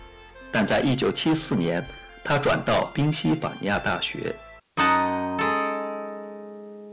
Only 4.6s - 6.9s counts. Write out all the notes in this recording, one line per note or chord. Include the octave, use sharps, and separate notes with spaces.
F#2 D#4 D#5 F#5 A5
G#3 A4